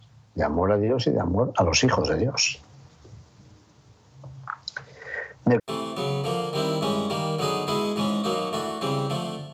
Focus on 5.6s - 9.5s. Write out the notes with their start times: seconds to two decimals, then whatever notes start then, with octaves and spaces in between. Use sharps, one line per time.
5.68 C3 E3 A3
5.97 C#3 F#3 B3
6.24 D3 F3 A#3
6.53 D#3 G3 C4 E4
6.81 G2 E3 G#3 C#4
7.10 D#3 G3 A#3
7.39 D3 F#3 B3 D#4 G#4
7.67 B2 G#3 B3 E4 G#4
7.96 G#2 E3 G#3 C#4
8.24 B2 F#3 A#3 D#4
8.53 E3 A3 D4 F#4
8.81 C#3 E3 G3 C4
9.10 D3 F3 A3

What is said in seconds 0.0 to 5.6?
De amor a Dios y de amor a los hijos de Dios. ¿Me